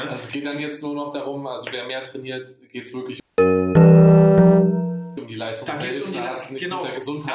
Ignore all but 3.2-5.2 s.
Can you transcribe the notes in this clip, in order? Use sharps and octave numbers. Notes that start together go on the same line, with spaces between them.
F#2 A#4
E3 G3 B4
F3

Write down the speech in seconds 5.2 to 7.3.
um die Leistung Da es um die hat's nicht genau. mit der Gesundheit.